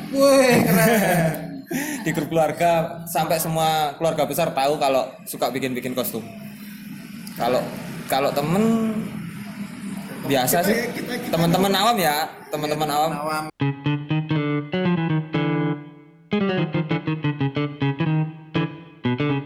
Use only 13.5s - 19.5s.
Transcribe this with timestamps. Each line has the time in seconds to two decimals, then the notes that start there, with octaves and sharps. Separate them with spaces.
13.61 C#3
13.86 D3
14.10 D#3
14.31 D#3
14.36 D3
14.73 F#3
14.85 F3
14.97 E3
15.10 D#3
15.34 D3 E3
16.33 G#3
16.41 G3
16.49 F#3
16.57 D#3 F3
16.74 D#3 F3
16.91 D3 E3
17.07 D#3
17.24 D3
17.41 C#3
17.56 D3
17.82 C#3
18.00 E3
18.06 D#3
18.55 D3 E3
19.05 B2
19.20 D3
19.29 C#3